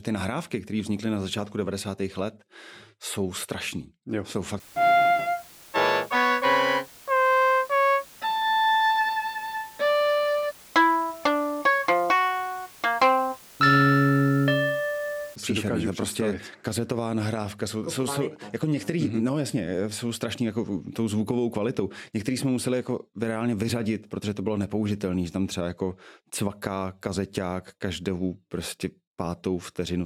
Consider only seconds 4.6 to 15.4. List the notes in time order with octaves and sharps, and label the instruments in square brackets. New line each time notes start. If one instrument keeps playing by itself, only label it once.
[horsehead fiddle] F5
[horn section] A#2 E3 G#3 E4 C#5 A5
B3 C#5
C#3 C4 B4 C#5 B5
[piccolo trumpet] C5
C#5
[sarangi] A5
D5
[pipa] E4
D4
C#5
F3
F#4
A#3
C4
[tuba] C#3 [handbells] E6 F6 A6
[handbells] D5